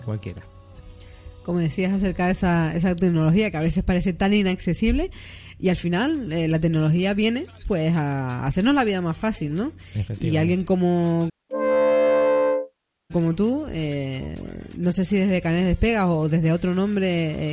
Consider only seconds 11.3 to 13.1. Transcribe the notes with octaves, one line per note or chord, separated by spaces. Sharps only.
A3 D4 C5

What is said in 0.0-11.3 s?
cualquiera como decías, acercar esa, esa tecnología que a veces parece tan inaccesible y al final eh, la tecnología viene pues a hacernos la vida más fácil, ¿no? Y alguien como,